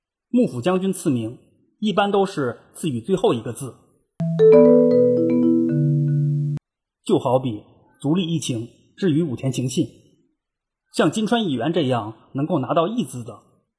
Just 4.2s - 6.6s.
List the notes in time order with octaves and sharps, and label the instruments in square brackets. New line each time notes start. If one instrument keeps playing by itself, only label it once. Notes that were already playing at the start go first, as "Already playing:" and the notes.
Already playing: [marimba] E3
A4
B3 D5
B4
B2 B4
E4
B3
E4
D3
D3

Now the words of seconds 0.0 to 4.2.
幕府将军赐名一般都是赐予最后一个字，